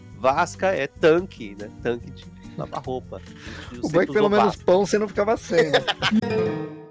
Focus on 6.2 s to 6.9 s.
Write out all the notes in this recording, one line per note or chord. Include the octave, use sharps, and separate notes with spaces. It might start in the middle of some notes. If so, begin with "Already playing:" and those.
A#3
A3
F3
D#3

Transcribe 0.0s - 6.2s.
Vasca é tanque, né? Tanque de lavar roupa. O bom é que pelo menos vasca. pão você não ficava sem, né?